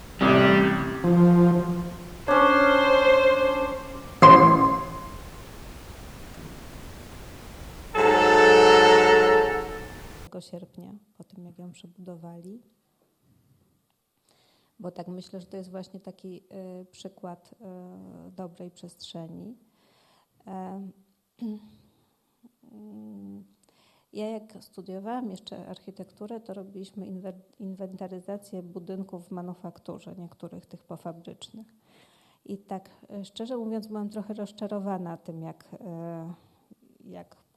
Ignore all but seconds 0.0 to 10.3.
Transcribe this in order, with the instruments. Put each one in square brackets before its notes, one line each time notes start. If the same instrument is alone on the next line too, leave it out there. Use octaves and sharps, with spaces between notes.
[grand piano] A1 C3 [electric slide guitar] G3
[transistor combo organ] F3
[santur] C#4 D4 [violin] C5 [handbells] C#5
[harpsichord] A1 C6
[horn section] G#2 F#3 A4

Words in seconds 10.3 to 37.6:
sierpnia, po tym jak ją przebudowali. Bo tak myślę, że to jest właśnie taki y, przykład y, dobrej przestrzeni. Ja jak studiowałam jeszcze architekturę, to robiliśmy inwentaryzację budynków w manufakturze, niektórych tych pofabrycznych. I tak e, szczerze mówiąc, byłam trochę rozczarowana tym, jak, jak